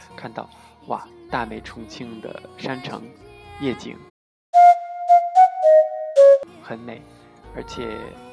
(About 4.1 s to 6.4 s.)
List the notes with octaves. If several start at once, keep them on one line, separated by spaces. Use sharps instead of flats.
F5
F5
F#5
D#5
C#5